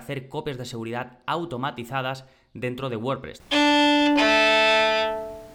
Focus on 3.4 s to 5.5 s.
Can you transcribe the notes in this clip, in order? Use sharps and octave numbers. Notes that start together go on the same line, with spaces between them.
D4
A3